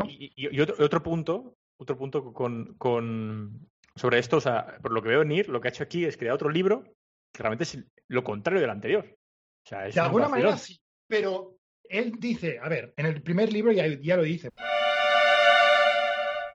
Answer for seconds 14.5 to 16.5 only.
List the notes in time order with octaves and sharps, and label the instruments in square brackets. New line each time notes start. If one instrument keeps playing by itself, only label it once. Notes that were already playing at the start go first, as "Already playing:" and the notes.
[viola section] D5 F5 F#5